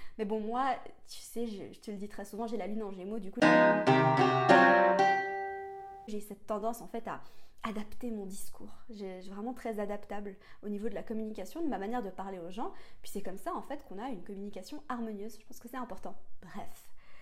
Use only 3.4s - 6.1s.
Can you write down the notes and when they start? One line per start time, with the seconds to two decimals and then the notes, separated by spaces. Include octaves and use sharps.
3.42 F3 G#3 B3 D#4
3.87 C3 D#3 G4
4.17 C3 F#4 G4
4.49 F#3 G3 C4 F4
4.99 G4